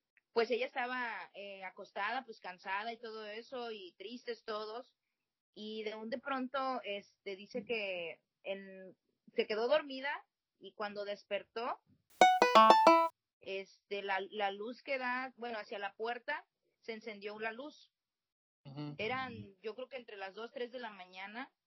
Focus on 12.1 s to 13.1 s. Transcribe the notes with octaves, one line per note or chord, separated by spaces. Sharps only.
F#5
B4
A3
A5
E4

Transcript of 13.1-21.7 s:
este, la, la luz que da, bueno, hacia la puerta, se encendió la luz eran, yo creo que entre las 2, 3 de la mañana